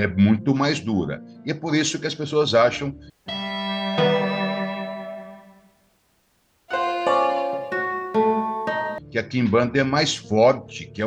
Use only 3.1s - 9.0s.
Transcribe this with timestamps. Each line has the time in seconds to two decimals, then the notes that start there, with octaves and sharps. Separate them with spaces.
3.29 G3 E5
3.98 D#3 B3
6.70 F4 C5 F#5
7.07 C#4 C5 D5
7.72 F#4
8.14 A3
8.67 D#4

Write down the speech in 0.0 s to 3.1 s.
é muito mais dura. E é por isso que as pessoas acham